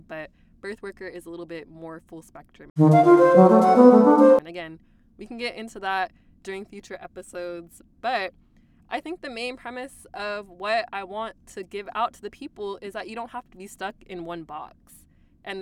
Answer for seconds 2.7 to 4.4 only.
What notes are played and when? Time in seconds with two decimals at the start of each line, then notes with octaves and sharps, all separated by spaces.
2.77 D#3
2.93 F5
3.05 F4
3.18 C5
3.36 F#3
3.50 A3
3.62 F#5
3.76 B3
3.92 A3
4.05 D4
4.19 C5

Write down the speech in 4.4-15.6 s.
And again, we can get into that during future episodes, but I think the main premise of what I want to give out to the people is that you don't have to be stuck in one box. And